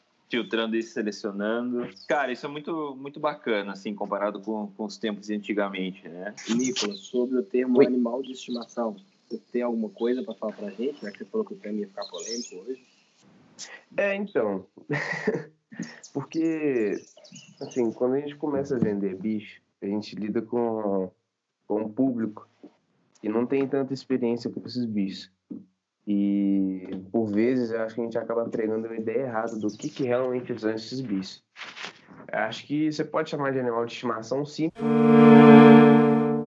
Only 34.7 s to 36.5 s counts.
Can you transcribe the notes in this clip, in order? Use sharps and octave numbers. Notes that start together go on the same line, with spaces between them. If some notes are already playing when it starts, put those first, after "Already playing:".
D3 A#3